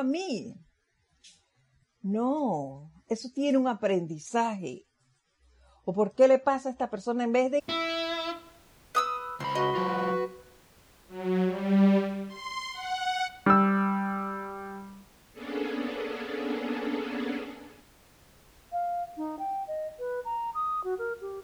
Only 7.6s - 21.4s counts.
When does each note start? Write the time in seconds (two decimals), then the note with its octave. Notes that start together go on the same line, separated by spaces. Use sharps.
7.69 E4
8.95 B4 D#6 E6
9.40 C#2 C5 B5
9.55 F#4 B4 D#5
9.75 F#3 F4
11.07 F#3
11.44 G3
12.27 C6
12.71 F#5
13.46 G3 E6
15.33 A#3 B3 C#4 D4 G#4 A4
18.72 F5
19.17 D#4
19.39 G5
19.68 D#5
19.99 B4
20.25 A#5
20.55 D#6
20.84 F#4
20.99 A#4
21.21 G4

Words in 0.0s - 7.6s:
a mí. No, eso tiene un aprendizaje. ¿O por qué le pasa a esta persona en vez de